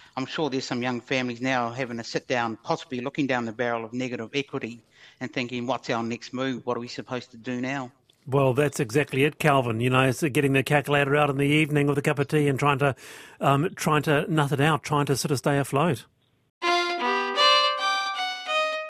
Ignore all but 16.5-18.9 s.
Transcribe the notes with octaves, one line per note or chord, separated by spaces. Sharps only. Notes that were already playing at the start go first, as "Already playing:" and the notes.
F4 F5
B3 G4
C5 D5
G5 D6
F#5
D#5